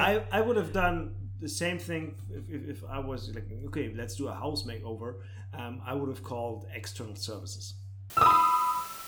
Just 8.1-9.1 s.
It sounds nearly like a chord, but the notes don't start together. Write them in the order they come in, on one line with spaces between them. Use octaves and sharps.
E6 D#6 B5 C7